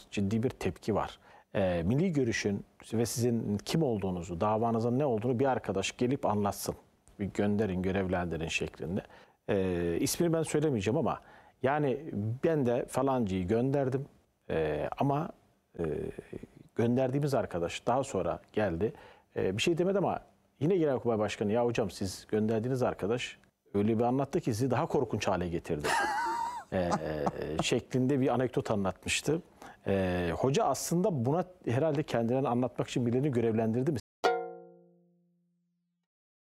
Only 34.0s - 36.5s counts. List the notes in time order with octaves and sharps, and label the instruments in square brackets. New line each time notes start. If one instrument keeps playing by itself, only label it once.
[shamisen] F3 A#4 F#5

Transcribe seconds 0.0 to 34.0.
Ciddi bir tepki var. E, milli görüşün ve sizin kim olduğunuzu, davanızın ne olduğunu bir arkadaş gelip anlatsın. Bir gönderin, görevlendirin şeklinde. E, ismini ben söylemeyeceğim ama yani ben de falancıyı gönderdim. E, ama e, gönderdiğimiz arkadaş daha sonra geldi. E, bir şey demedi ama Yine Genelkurmay Başkanı ya hocam siz gönderdiğiniz arkadaş öyle bir anlattı ki sizi daha korkunç hale getirdi. Ee, şeklinde bir anekdot anlatmıştı. Ee, hoca aslında buna herhalde kendilerini anlatmak için birilerini görevlendirdi mi?